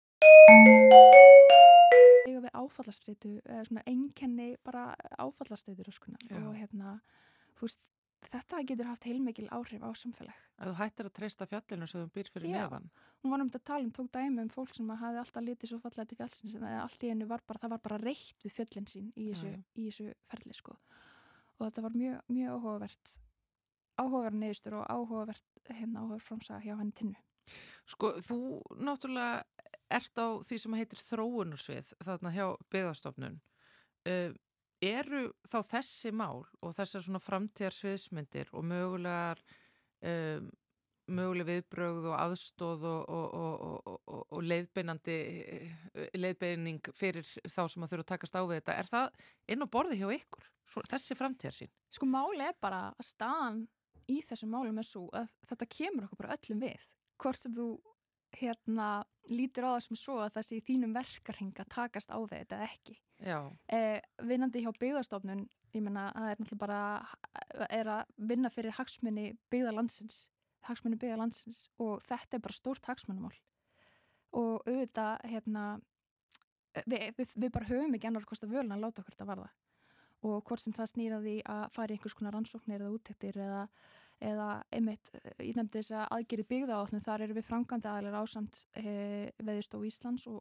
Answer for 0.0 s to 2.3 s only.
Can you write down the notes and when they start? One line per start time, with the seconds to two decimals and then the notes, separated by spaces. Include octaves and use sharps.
0.22 D#5
0.48 A3
0.66 C5
0.91 F#5
1.13 C#5
1.50 F5
1.92 B4